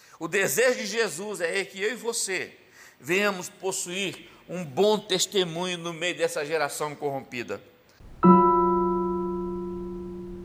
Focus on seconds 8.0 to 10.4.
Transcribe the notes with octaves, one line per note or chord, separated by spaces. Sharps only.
F#3 F4 B5 E6